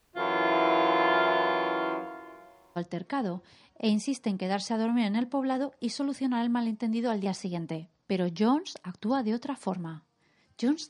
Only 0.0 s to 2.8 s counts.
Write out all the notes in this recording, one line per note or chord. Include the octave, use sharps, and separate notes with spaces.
F#2 E3 E4 F4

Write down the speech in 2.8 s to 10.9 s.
altercado e insiste en quedarse a dormir en el poblado y solucionar el malentendido al día siguiente. Pero Jones actúa de otra forma. Jones